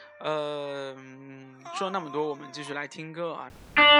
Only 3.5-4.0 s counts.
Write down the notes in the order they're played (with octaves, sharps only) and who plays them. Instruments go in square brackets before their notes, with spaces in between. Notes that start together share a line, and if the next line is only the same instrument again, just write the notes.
[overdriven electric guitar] D4